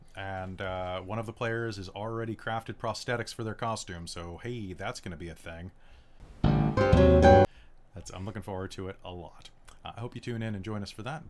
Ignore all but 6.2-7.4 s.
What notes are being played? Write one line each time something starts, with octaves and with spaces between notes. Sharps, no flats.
A1 D3 G3
G2 G4 C5
D#2 C3 F#3
G2 F#3 G5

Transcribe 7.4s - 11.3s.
That's, I'm looking forward to it a lot. Uh, I hope you tune in and join us for that.